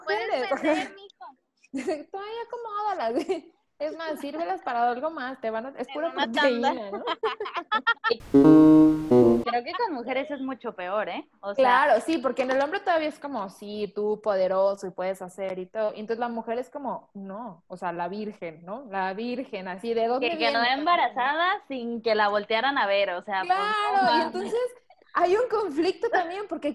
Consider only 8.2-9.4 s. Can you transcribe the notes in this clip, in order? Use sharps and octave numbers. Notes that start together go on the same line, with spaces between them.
C#3
D#3
B2
A#2